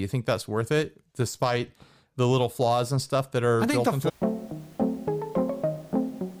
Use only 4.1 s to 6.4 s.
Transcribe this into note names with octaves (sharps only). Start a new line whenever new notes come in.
F#3 A3 C4
D#3
F#3 A3 C4
D#3 G#4
A4
F#3 A3 C4 C5
C#5
D#3 D#5
F#3 A3 C4
F#3